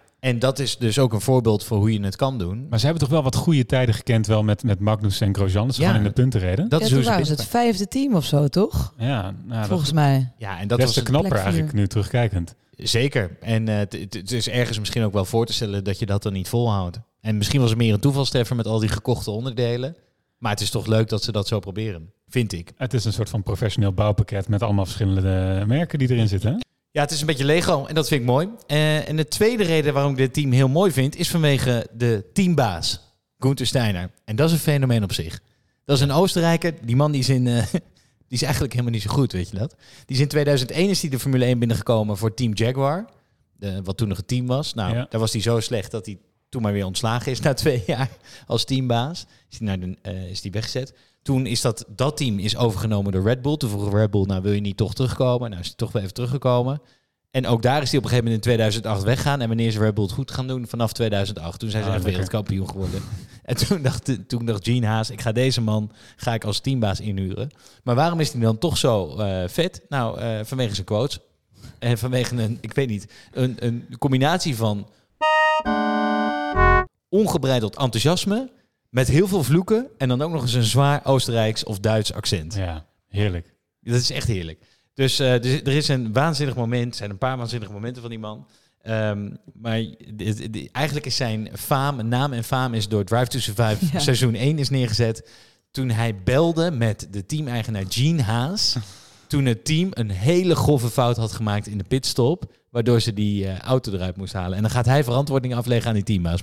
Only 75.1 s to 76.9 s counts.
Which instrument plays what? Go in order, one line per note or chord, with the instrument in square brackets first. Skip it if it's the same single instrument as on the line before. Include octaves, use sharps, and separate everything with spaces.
[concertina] D#5 A#5
[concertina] G#3 [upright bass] A3 [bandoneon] D4 F#5 G6
[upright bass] F1 D3 [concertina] G#3 [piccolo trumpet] F#4